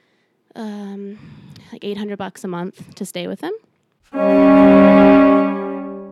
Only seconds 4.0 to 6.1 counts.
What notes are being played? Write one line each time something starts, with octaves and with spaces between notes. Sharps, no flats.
G3 C#4 D#5